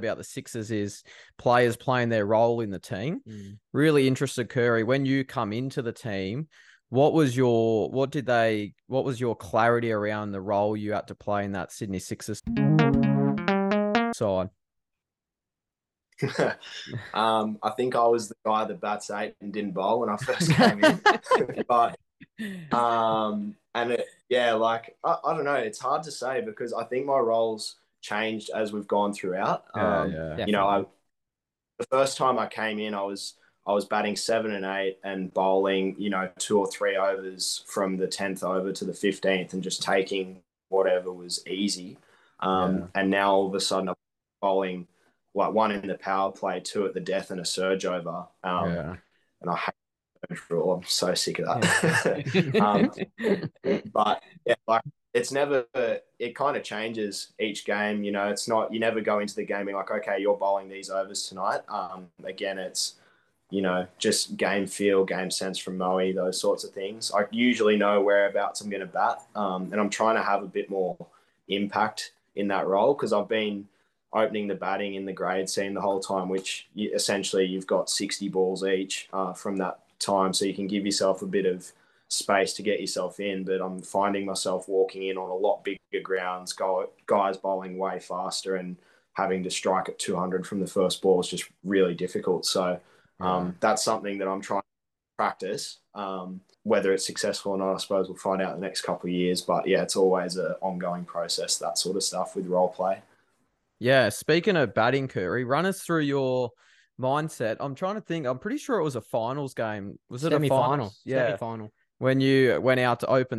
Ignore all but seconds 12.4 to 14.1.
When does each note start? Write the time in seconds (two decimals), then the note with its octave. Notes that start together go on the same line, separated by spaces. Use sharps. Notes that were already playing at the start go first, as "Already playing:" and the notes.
12.47 A#3
12.56 C#3 G#3
12.69 D#3
12.79 C#3 A#3
12.94 A#3
13.03 G#3
13.37 F3
13.48 G3
13.71 G#3
13.95 A#3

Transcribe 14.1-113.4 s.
side? um, I think I was the guy that bats eight and didn't bowl when I first came in. but um, and it, yeah, like I, I, don't know, it's hard to say because I think my roles changed as we've gone throughout. Um, yeah, yeah. You know, I the first time I came in, I was I was batting seven and eight and bowling, you know, two or three overs from the tenth over to the fifteenth, and just taking whatever was easy. Um, yeah. And now all of a sudden, I'm bowling like one in the power play, two at the death, and a surge over. Um, yeah. And I hate I'm so sick of that. um, but yeah, like it's never. It kind of changes each game. You know, it's not. You never go into the game being like, okay, you're bowling these overs tonight. Um, again, it's you know just game feel, game sense from Moe, those sorts of things. I usually know whereabouts I'm going to bat, um, and I'm trying to have a bit more impact in that role because I've been opening the batting in the grade scene the whole time, which you, essentially you've got 60 balls each uh, from that time so you can give yourself a bit of space to get yourself in. But I'm finding myself walking in on a lot bigger bigger grounds, guys bowling way faster, and having to strike at 200 from the first ball is just really difficult. So um, that's something that I'm trying to practice. Um, whether it's successful or not, I suppose we'll find out in the next couple of years. But yeah, it's always an ongoing process, that sort of stuff with role play. Yeah, speaking of batting, Curry, run us through your mindset. I'm trying to think. I'm pretty sure it was a finals game. Was it Semi-final. a finals? Yeah, Semi-final. When you went out to open